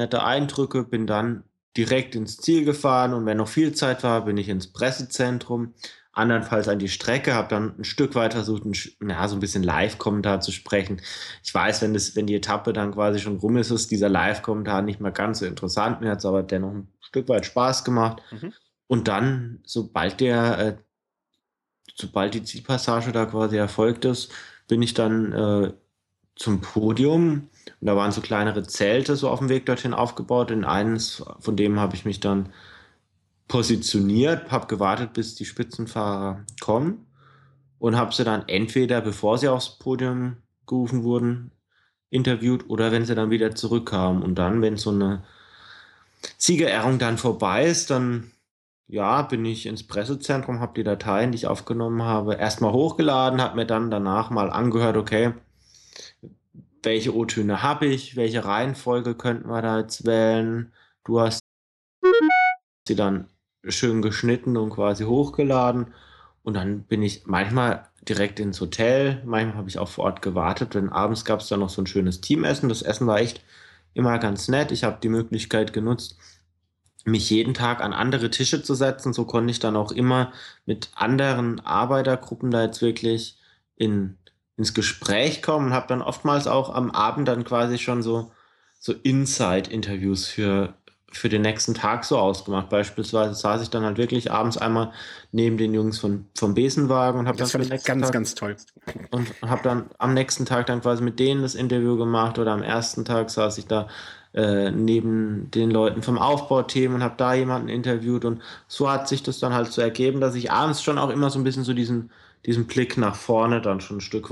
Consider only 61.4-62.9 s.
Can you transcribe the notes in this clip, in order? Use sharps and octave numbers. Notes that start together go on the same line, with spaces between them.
F#4
A#4
D#4
F#5